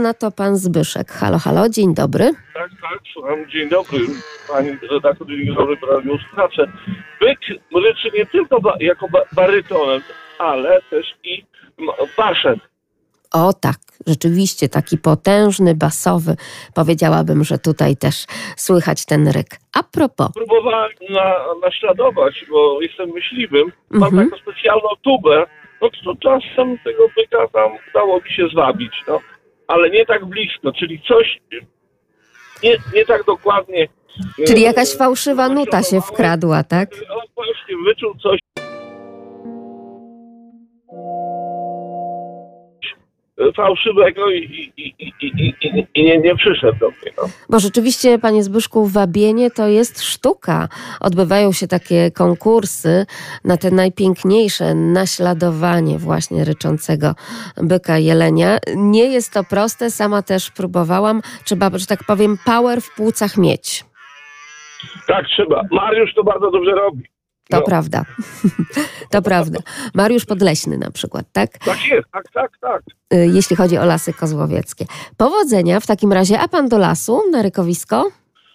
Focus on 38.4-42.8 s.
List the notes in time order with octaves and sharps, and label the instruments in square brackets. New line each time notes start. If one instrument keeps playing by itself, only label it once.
[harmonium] G2 A#2 [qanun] D5
[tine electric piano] A#3
[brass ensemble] F3 A#3 C#4 B4 D5 F5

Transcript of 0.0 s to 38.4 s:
na to pan Zbyszek? Halo, halo, dzień dobry. Tak, tak, słucham. Dzień dobry, pani redaktor, dzień dobry, radio słuchacze. Byk ryczy nie tylko ba jako ba barytonem, ale też i baszem. O tak, rzeczywiście taki potężny, basowy. Powiedziałabym, że tutaj też słychać ten ryk. A propos. Próbowałem na, naśladować, bo jestem myśliwym. Mam Mhm. taką specjalną tubę. No to czasem tego byka tam udało mi się zwabić, no. Ale nie tak blisko, czyli coś nie, nie tak dokładnie. Czyli jakaś fałszywa nuta się wkradła, tak? On właśnie wyczuł coś